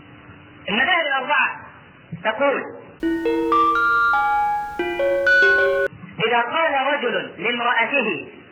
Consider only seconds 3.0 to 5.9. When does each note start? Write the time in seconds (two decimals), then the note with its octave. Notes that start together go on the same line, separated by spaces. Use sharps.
3.03 E4
3.25 A#4
3.52 D6
3.75 F6
4.13 G#5
4.79 F4
4.99 C#5
5.27 F#6
5.42 G4
5.58 C#5